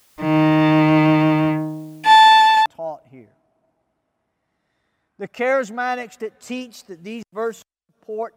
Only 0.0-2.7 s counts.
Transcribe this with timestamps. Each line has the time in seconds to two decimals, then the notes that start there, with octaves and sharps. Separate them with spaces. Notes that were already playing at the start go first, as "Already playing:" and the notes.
0.24 D#3
2.04 A5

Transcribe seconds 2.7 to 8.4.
taught here. The charismatics that teach that these verses support